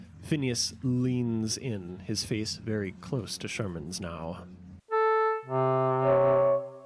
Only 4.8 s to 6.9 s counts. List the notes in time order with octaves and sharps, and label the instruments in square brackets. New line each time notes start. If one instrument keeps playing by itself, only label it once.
[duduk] A4
C3
[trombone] C#5